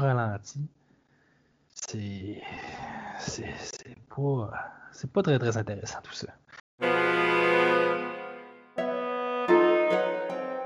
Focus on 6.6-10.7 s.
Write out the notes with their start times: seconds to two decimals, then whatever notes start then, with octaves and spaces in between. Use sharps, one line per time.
6.80 B2 F3 G#3 B3
8.78 B3 C#5 E5
9.48 D#4 F4 A4
9.90 B4 C#5 F#5
10.30 C4 G5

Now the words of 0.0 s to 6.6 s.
ralenti. C'est c'est pas. C'est pas très très intéressant tout ça.